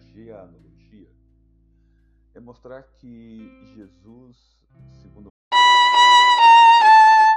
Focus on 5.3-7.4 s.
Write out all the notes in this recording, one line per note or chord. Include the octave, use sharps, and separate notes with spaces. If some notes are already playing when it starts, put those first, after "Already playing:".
B5
B5
A#5
A5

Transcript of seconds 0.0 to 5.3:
genealogia é mostrar que Jesus, segundo